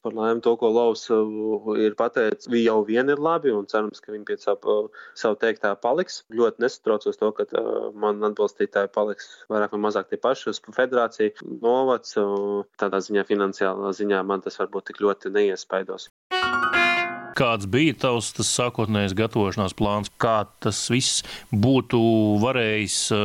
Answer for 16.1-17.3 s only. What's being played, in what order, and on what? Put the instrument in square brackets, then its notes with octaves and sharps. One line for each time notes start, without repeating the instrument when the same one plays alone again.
[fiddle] F#4
[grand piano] C#6 F6
C#6 F6
D#6 F#6
[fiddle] F4 [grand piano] F6 G#6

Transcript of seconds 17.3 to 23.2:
Kāds bija tavs tas sākotnējais gatavošanās plāns? Kā tas viss būtu varējis